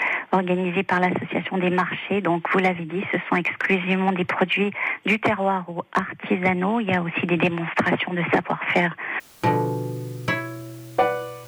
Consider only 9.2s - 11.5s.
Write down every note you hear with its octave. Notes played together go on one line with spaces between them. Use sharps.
B2 D3 F3
E4 C#5
B4 D5 F#5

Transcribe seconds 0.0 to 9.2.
euh, organisé par l'association des marchés. Donc vous l'avez dit, ce sont exclusivement des produits du terroir ou artisanaux. Il y a aussi des démonstrations de savoir-faire